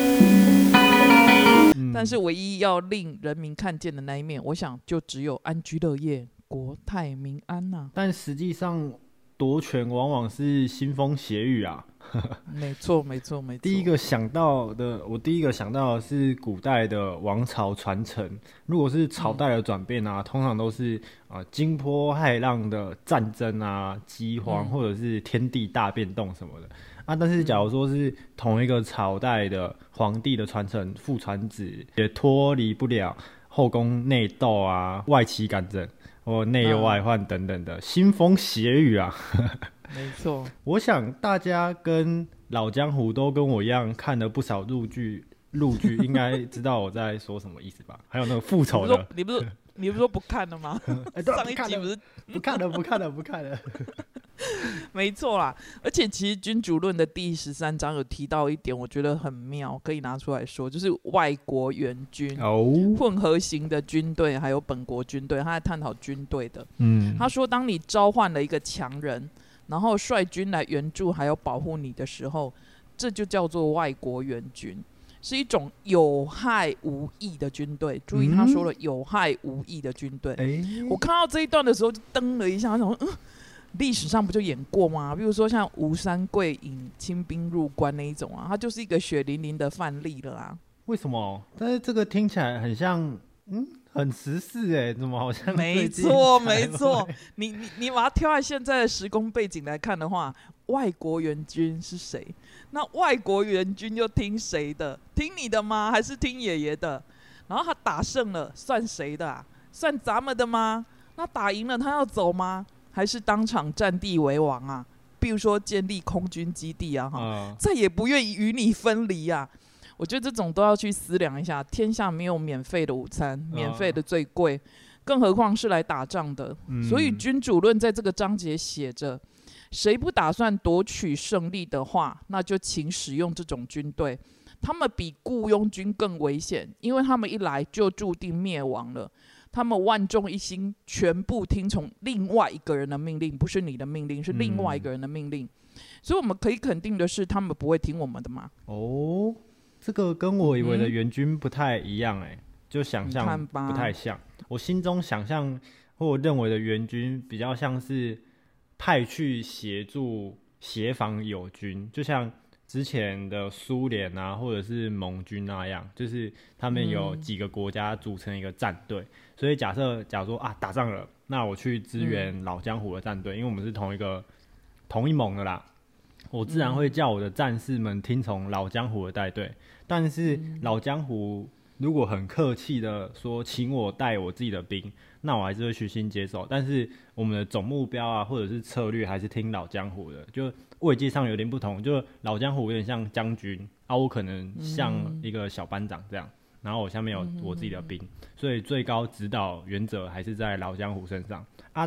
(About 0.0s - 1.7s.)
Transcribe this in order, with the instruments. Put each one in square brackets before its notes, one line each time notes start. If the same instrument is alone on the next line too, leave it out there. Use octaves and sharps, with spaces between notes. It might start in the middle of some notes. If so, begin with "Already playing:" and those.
Already playing: [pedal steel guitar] B3 B4 [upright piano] C#4
[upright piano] G3
C#4
[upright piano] G#3 [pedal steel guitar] B3 B4
[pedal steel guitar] B3 B4
[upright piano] C#4
[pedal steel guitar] A#3 A#4
[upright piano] G#3 [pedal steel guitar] B3 B4
[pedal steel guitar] A#3 A#4
[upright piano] D#4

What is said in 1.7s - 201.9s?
但是唯一要令人民看见的那一面，我想就只有安居乐业、国泰民安呐。但实际上。夺权往往是腥风血雨啊！没错，没错，没错。第一个想到的，我第一个想到的是古代的王朝传承。如果是朝代的转变啊，通常都是啊惊波骇浪的战争啊、饥荒，或者是天地大变动什么的啊。但是，假如说是同一个朝代的皇帝的传承，父传子，也脱离不了后宫内斗啊、外戚干政。或内忧外患等等的腥风血雨啊，没错。我想大家跟老江湖都跟我一样看了不少陆剧，陆剧应该知道我在说什么意思吧？还有那个复仇的，你不是你不是说不看了吗？上一集不是不看了，不看了，不看了。没错啦，而且其实《君主论》的第十三章有提到一点，我觉得很妙，可以拿出来说，就是外国援军哦，混合型的军队，还有本国军队，他在探讨军队的。嗯，他说，当你召唤了一个强人，然后率军来援助还有保护你的时候，这就叫做外国援军，是一种有害无益的军队。注意，他说了有害无益的军队。哎，我看到这一段的时候就噔了一下，想嗯。历史上不就演过吗？比如说像吴三桂引清兵入关那一种啊，他就是一个血淋淋的范例了啊。为什么？但是这个听起来很像，嗯，很时事哎，怎么好像？没错，没错。你你你把它跳在现在的时空背景来看的话，外国援军是谁？那外国援军又听谁的？听你的吗？还是听爷爷的？然后他打胜了，算谁的啊？算咱们的吗？那打赢了，他要走吗？还是当场占地为王啊？比如说建立空军基地啊，哈，再也不愿意与你分离啊！我觉得这种都要去思量一下。天下没有免费的午餐，免费的最贵，更何况是来打仗的。所以《君主论》在这个章节写着：谁不打算夺取胜利的话，那就请使用这种军队。他们比雇佣军更危险，因为他们一来就注定灭亡了。他们万众一心，全部听从另外一个人的命令，不是你的命令，是另外一个人的命令。所以我们可以肯定的是，他们不会听我们的嘛？哦，这个跟我以为的援军不太一样，哎，就想象不太像。我心中想象或我认为的援军，比较像是派去协助协防友军，就像。之前的苏联啊，或者是盟军那样，就是他们有几个国家组成一个战队，所以假设假如说啊打仗了，那我去支援老江湖的战队，因为我们是同一个同一盟的啦，我自然会叫我的战士们听从老江湖的带队。但是老江湖如果很客气的说请我带我自己的兵，那我还是会虚心接受。但是我们的总目标啊，或者是策略，还是听老江湖的。就位阶上有点不同，就老江湖有点像将军啊，我可能像一个小班长这样。然后我下面有我自己的兵，所以最高指导原则还是在老江湖身上啊。